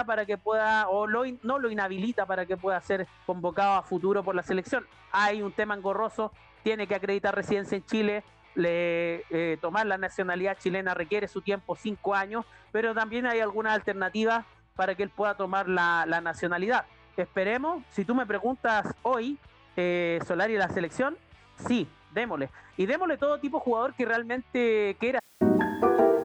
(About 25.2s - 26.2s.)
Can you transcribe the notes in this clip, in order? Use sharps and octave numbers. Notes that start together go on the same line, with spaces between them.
A2 F#3 G3 B3 D#4 F#4
A5 G#6
F4 G4 B4 F#5 D6
E4 G4 A4 A#4 E5 G5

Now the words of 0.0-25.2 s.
para que pueda, o lo no lo inhabilita para que pueda ser convocado a futuro por la selección. Hay un tema engorroso tiene que acreditar residencia en Chile, le, eh, tomar la nacionalidad chilena requiere su tiempo, cinco años, pero también hay algunas alternativas para que él pueda tomar la, nacionalidad. Esperemos, si tú me preguntas hoy, eh, Solari la selección, sí, démosle. Y démosle todo tipo de jugador que realmente quiera